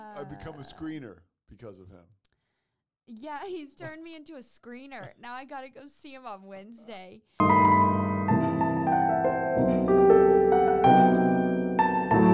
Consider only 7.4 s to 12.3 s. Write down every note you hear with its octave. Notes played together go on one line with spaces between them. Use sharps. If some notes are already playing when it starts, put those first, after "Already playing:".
Already playing: G2 D#3 A3 D#4 C6 D#6
B5
B5
C3 E3 G3 A5
A5
A5
G5
F#5
E5
C5
C2 C3 F#3 B3 D#4
G4
G4
A4
F#5
F#5
C3 F#3 B3 D#4 G5
A5
A2 F#3 A3 A5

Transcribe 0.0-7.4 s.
I've become Uh, a screener because of him. yeah, he's turned me into a screener. Now I got to go see him on Wednesday.